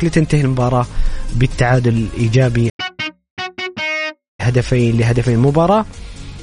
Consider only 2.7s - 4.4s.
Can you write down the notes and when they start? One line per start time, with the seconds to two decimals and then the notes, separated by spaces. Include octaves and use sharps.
2.80 F#4
3.00 D#4
3.39 F#4
3.59 F#4
3.78 D#4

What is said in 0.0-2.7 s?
لتنتهي المباراة بالتعادل الإيجابي